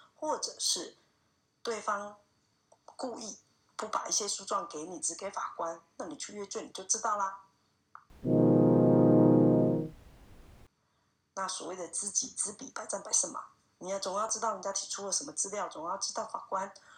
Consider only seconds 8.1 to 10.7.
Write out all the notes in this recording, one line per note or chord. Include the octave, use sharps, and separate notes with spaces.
B2 D#3 F3 G#3 D#4